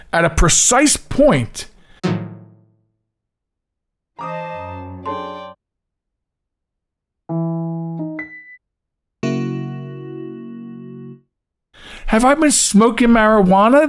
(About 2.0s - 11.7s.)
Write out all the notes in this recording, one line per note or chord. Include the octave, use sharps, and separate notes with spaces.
A2 D#3 F3 F#3
E3 C5 D#5 A5 A#5 D6 D#6
F#2
D4 G#4 A4 C#5 D5 G5 A5 C6
E3
D#4
B6
C#3 F#3 A#3 E4 F#4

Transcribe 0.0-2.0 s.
at a precise point.